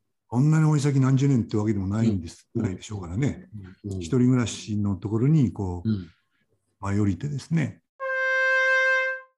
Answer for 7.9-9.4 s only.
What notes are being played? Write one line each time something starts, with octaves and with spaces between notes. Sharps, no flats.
C5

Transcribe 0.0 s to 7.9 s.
こんなに追い先何十年ってわけでもないんです、ないでしょうからね。うん。一人暮らしのところに、こう、うん。舞い降りてですね。